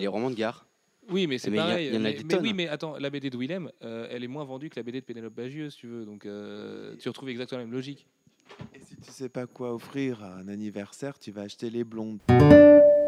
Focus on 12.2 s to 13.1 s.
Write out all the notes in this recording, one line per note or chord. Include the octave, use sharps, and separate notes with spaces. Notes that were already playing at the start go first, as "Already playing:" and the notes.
B2
D3
D4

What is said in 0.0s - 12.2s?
les romans de gare. Oui, mais c'est y a- pareil. il y en a mais, des mais oui, mais attends, la BD de Willem, euh, elle est moins vendue que la BD de Pénélope Bagieux, si tu veux. Donc, euh, tu retrouves exactement la même logique. Et si tu sais pas quoi offrir à un anniversaire, tu vas acheter les blondes,